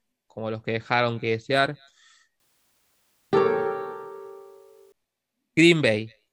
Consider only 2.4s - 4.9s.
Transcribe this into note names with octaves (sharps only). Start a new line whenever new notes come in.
G4 A4 A#4 C#5